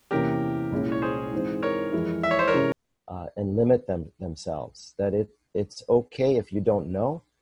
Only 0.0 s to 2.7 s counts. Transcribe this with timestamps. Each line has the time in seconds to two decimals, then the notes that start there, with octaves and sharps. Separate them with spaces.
0.11 E2 C3 E3 A#3 C#4 G4 A#4
0.72 C2 A#2 G#3 C#4 E4
0.92 C#5
1.02 G#4 C5
1.32 G#2 E3 G#3 C4
1.63 A#4 C#5
1.92 F2 E3 G#3 E4
2.23 E5
2.31 C#5
2.39 C5
2.48 A#4 C#5
2.54 C3 E3 G#3 C#4